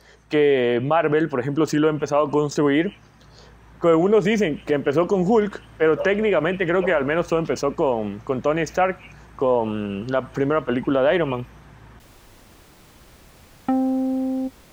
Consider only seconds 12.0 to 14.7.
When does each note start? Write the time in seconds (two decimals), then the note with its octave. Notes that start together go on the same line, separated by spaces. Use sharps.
13.68 C4